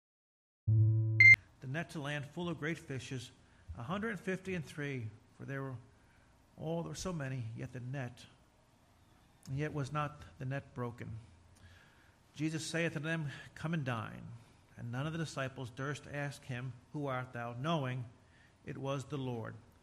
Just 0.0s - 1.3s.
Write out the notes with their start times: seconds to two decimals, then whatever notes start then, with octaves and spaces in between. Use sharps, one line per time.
0.67 A2
1.20 C7